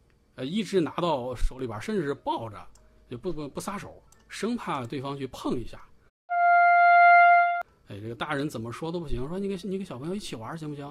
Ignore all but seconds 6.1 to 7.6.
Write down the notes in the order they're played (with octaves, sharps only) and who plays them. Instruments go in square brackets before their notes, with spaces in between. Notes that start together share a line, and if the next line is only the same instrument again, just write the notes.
[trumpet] F5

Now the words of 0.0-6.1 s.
呃，一直拿到手里边，甚至是抱着，就不不不撒手，生怕对方去碰一下。